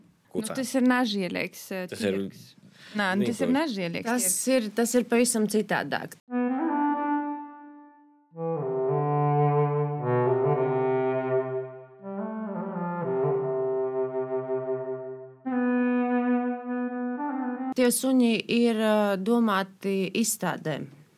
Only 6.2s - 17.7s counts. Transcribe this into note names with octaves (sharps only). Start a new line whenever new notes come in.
B3
C4
E4
D4
D4
E3
D3
C3
D3
B2
C3
D3
C3
G3
A3
G3
F3
G3
F3
C3
D3
C3
C4
B3
B3
B3
D4
C4
B3
C4